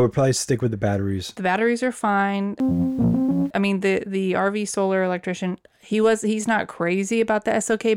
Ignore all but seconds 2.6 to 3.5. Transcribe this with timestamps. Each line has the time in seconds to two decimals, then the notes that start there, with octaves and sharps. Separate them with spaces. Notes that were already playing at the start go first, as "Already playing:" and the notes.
Already playing: C4
2.68 F#2 F3
2.98 C2 A#2 F3 A#3
3.14 C4
3.29 F3 C#4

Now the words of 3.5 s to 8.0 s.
I mean, the the RV solar electrician, he was he's not crazy about the SOK